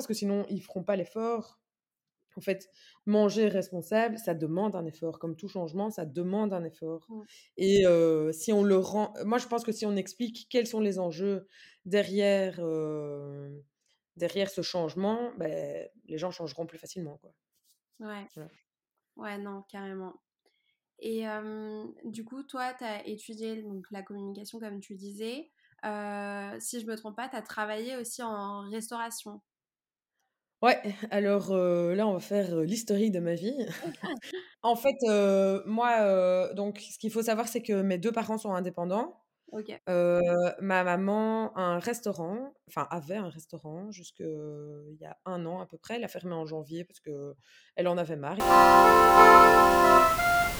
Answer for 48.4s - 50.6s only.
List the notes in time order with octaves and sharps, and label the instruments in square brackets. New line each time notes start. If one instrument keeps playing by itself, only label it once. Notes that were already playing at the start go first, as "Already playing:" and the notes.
Already playing: [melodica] G3 C4 F4
G4
A4
A4
A4
E5
F5